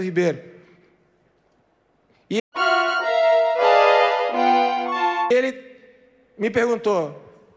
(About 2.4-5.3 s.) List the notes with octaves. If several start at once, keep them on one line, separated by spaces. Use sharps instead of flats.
F4 F#4 E5 C#6 F6 F#6
A#4 E5 F5 A#5
G#4 B4 D5 D#5 F5 A5
B3 F4 F#5 G5
F4 A5 C#6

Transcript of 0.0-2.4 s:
Ribeiro. E